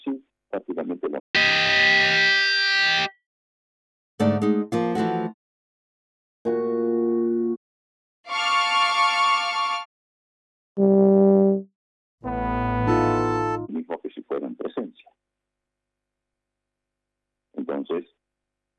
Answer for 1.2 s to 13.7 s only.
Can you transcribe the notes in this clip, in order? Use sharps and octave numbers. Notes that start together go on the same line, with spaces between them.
G4 D#5
G#2 D3 A3 D#4 D5
G#3 D#4
F3 A#3 F4
E3 F3 A3 F#4
A#2 F#4 C#6
F5 A5 C#6 D6 F6
G3
A1 A2 B3
D#4 F4 A4 A5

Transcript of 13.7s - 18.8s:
mismo que si fuera en presencia. Entonces,